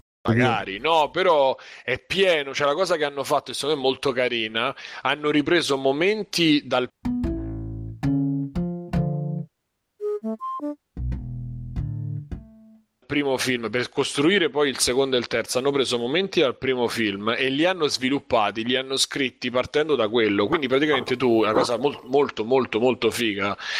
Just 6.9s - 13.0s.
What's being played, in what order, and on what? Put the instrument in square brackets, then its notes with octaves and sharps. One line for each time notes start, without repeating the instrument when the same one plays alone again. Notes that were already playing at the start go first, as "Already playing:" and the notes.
[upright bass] B3
A1 E4
D3 C#4
F3
D3 F3
[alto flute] G#4
A3
C6
D4
[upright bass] B1
E1
A2 D3
A3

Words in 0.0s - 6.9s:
Magari, no, però è pieno. Cioè, la cosa che hanno fatto, secondo me è molto carina, hanno ripreso momenti dal